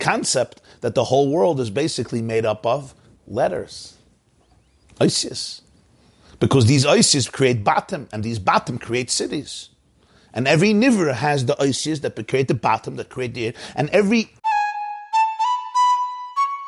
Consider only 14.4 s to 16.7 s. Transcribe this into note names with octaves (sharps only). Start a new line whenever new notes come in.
A5
G#5
A5
A5
B5
B5
C#6